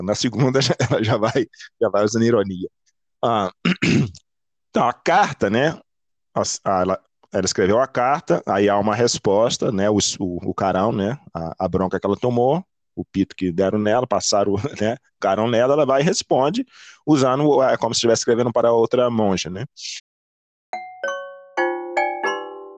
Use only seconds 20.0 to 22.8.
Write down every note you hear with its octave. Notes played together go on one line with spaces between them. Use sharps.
F#5
C#5 C#6
D#4 F4 C5 G5 C#6
D#4 D5 G5 G#5
D#4 G4 B4 B5 C6